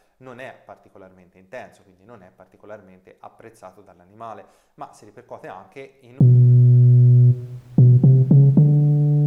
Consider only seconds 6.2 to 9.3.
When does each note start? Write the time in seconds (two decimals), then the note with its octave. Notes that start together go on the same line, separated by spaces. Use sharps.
6.21 B2
7.78 B2
8.04 C3
8.31 C#3
8.57 D3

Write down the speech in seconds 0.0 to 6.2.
non è particolarmente intenso, quindi non è particolarmente apprezzato dall'animale, ma si ripercuote anche in